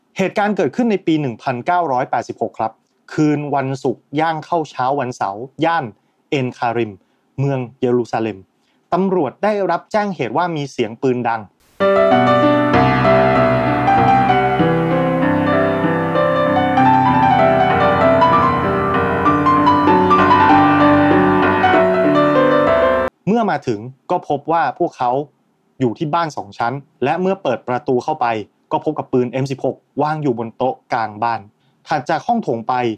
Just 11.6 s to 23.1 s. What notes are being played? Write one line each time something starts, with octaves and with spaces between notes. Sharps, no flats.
G3 D5
E5
B2 F#5
D5
D4
C2
G3 E5
B2 E5
D4
G5
C2
G5
G3 F#5
E3
C4
G2
D5
G3 E5
E3
C4 D5
D5
G2
F#5
C3 G5
A5
G5
E2 B5
A5
G5
F#5
G3 E5
F#5
F#1
D5
D5
C3 E5
B5
E2 D6
C6
G3
F#1
D3 D6
C6
G2
B5
F#3 A5
D6
G1 C6
B5
A5
D3 G5
G2 D5
F#3
G1
F#5
F#3 E5
E5
D3
D5
B3 C5
D5
D2 E5
C5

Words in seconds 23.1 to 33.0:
เมื่อมาถึงก็พบว่าพวกเขาอยู่ที่บ้านสองชั้น และเมื่อเปิดประตูเข้าไป ก็พบกับปืน M16 วางอยู่บนโต๊ะกลางบ้านถัดจากห้องโถงไป